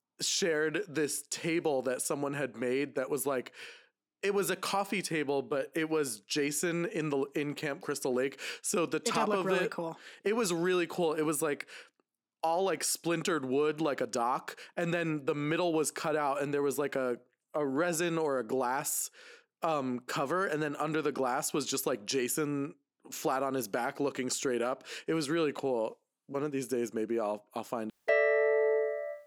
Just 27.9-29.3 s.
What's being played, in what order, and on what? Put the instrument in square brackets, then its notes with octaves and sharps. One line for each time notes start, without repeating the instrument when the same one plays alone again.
[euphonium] A4 [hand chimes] D5 E5 B6